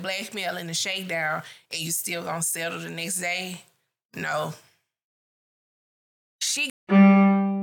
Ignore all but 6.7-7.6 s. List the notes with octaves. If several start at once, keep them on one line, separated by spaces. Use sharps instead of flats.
G3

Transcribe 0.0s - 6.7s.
blackmailing the shakedown and you still gonna settle the next day. No. She